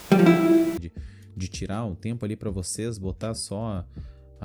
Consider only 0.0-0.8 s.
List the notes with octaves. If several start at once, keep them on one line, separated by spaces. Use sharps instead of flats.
G3
F3
E4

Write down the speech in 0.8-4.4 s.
De, de tirar um tempo ali para vocês, botar só